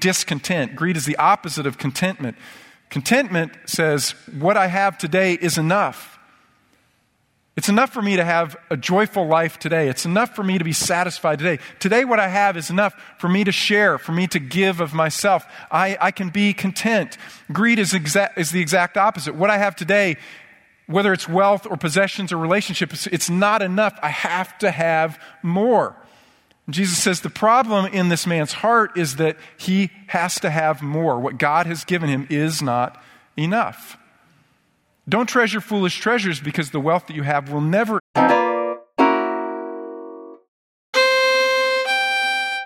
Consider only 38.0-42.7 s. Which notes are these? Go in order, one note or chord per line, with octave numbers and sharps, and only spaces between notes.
F3 B3 C4 D#4
A#3 F4 B4 D5
A#3 C#4 E4 F#4 A#4
C5
G5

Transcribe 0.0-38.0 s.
discontent. Greed is the opposite of contentment. Contentment says, What I have today is enough. It's enough for me to have a joyful life today. It's enough for me to be satisfied today. Today, what I have is enough for me to share, for me to give of myself. I, I can be content. Greed is, exa- is the exact opposite. What I have today, whether it's wealth or possessions or relationships, it's not enough. I have to have more. Jesus says the problem in this man's heart is that he has to have more. What God has given him is not enough. Don't treasure foolish treasures because the wealth that you have will never,